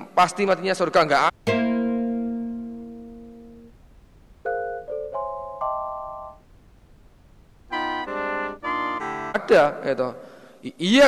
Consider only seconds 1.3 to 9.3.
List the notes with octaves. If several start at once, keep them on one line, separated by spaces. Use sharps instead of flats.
A#3 E4 C5
G#4 A#4 C5 F5 F#6
A4 C5 D5
C5 C#5 E5 G#5 C6
D#5 E5 G5 A5 C6 D6
B3 D#4 F4 G5 B5
G3 G#3 C4 D4
A#2 D4 D#4 D5 C6
D3 A3 E4 G4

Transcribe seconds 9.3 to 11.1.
ada, itu. Iya